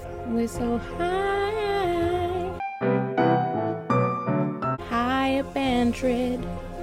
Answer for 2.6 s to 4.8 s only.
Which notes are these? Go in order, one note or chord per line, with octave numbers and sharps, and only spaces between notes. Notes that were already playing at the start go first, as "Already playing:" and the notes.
Already playing: G5
C3 G3 B3
C3 E3 G3 B3 F#5
A2 E3 A3
B2 F#3 B3 D6
D3 F#3 A3
C3 E6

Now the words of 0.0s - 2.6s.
We're so high,